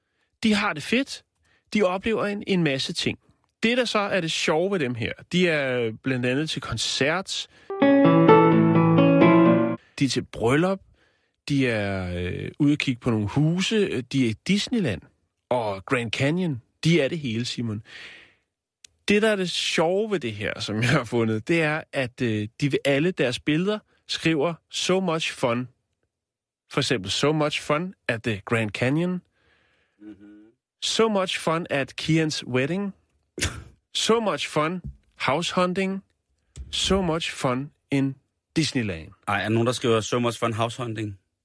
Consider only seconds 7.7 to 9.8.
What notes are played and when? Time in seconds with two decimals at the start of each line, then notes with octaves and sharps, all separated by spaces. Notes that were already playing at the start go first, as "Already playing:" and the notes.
Already playing: G4
7.82 C#4
8.05 E3
8.28 E3 A4
8.52 A2
8.75 E3
8.98 C#4
9.21 F3 E4
9.45 A#2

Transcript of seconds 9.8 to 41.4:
de er til bryllup, de er øh, ude at kigge på nogle huse, de er i Disneyland og Grand Canyon. De er det hele, Simon. Det, der er det sjove ved det her, som jeg har fundet, det er, at øh, de ved alle deres billeder skriver so much fun. For eksempel, so much fun at the Grand Canyon. So much fun at Kians wedding. So much fun house hunting. So much fun in Disneyland. Ej, er nogen, der skriver so much fun house hunting?